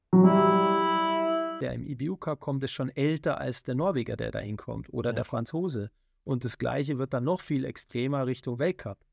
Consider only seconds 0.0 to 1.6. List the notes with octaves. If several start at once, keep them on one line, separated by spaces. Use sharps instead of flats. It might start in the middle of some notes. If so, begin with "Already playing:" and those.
F#3
G3 E4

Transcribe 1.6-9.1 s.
der im IBU Cup kommt, ist schon älter als der Norweger, der da hinkommt oder ja. der Franzose. Und das Gleiche wird dann noch viel extremer Richtung Weltcup.